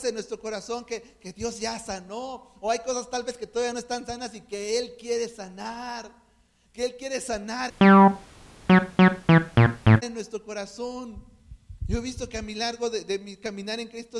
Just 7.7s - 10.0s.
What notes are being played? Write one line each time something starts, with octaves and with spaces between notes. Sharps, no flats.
G3
F#3
F#3
E3
A#2
A2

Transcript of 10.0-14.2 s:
en nuestro corazón. Yo he visto que a mi largo de, mi caminar en Cristo